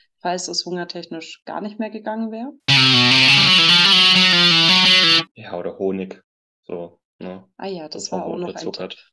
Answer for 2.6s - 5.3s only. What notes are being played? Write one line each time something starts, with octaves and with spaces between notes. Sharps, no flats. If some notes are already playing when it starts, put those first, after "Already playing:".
C#3
C3
B2
C3
C#3
G3
F#3
E3
F3
G3
F#3
F#3
F3
E3
F#3
F#3
E3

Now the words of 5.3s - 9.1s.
Ja, oder Honig. So, ne? Ah ja, das, das war auch noch ein Tipp.